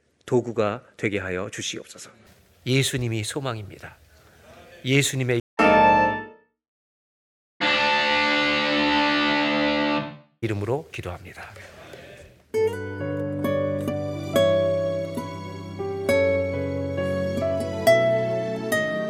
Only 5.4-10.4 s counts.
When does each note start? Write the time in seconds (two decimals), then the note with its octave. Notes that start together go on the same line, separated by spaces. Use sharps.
5.59 A#1 G#2 A#3 D#4 A4 A5
7.61 D2 D4